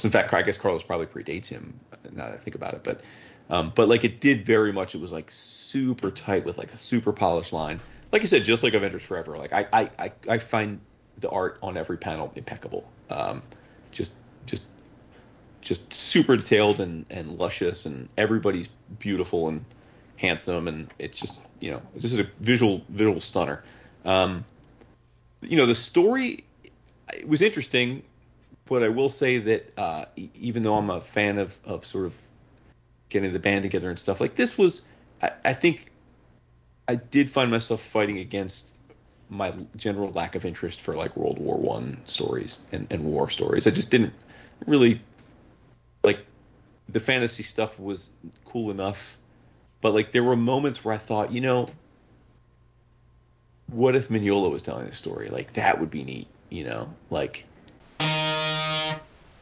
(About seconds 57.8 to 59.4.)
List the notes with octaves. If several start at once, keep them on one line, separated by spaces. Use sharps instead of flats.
D#3 D#4